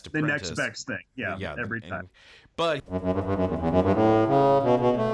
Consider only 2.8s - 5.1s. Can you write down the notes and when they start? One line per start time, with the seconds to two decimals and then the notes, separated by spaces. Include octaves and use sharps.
2.89 F#2
3.01 F#2
3.13 G2
3.24 G2
3.35 F#2
3.47 E2
3.58 E2
3.70 F#2
3.82 G2
3.93 A2
4.27 C#3
4.62 B2
4.79 B2
4.97 A3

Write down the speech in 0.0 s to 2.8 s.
the apprentice. next best thing. Yeah, yeah, every and- time. But